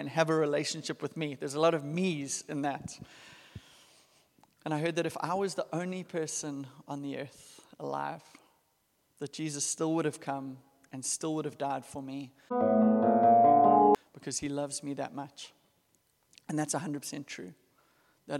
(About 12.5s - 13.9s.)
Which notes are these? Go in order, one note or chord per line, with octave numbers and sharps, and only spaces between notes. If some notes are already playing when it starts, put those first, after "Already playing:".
Already playing: B3
A2
A3
A#2
A#2
D3
G#3